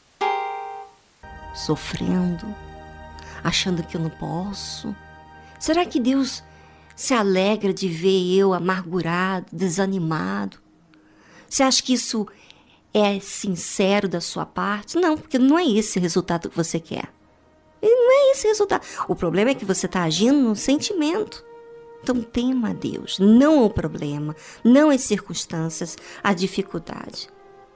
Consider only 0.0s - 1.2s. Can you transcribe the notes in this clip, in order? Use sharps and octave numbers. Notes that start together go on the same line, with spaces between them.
G4 G#4 A#4 C5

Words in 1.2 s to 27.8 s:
sofrendo, achando que eu não posso? Será que Deus se alegra de ver eu amargurado, desanimado? Você acha que isso é sincero da sua parte? Não, porque não é esse o resultado que você quer. E não é esse o resultado. O problema é que você está agindo no sentimento. Então tema a Deus, não o problema, não as circunstâncias, a dificuldade.